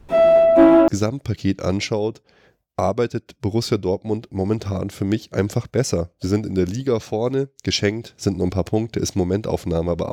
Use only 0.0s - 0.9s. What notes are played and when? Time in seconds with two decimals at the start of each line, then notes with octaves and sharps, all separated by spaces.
0.11 E5
0.56 C#4 E4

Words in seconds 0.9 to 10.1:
Gesamtpaket anschaut, arbeitet Borussia Dortmund momentan für mich einfach besser. Sie sind in der Liga vorne, geschenkt, sind nur ein paar Punkte, ist Momentaufnahme, aber